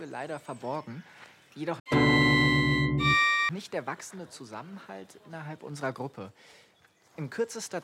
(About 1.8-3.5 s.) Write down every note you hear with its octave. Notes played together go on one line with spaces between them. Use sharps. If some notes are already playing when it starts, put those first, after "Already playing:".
C#2 B2 D3 C6 B6
D6 A#6